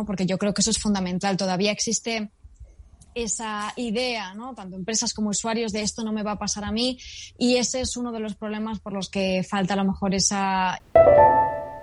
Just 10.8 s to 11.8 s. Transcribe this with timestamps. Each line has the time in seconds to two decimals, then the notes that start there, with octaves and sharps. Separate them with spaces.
10.95 E5
11.07 D5
11.18 A5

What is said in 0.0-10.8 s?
Porque yo creo que eso es fundamental. Todavía existe esa idea, ¿no? Tanto empresas como usuarios de esto no me va a pasar a mí y ese es uno de los problemas por los que falta a lo mejor esa